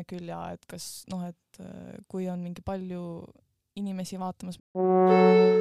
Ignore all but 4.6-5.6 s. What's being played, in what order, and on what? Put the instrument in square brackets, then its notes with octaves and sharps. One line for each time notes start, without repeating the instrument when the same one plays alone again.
[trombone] F#3
[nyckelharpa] A4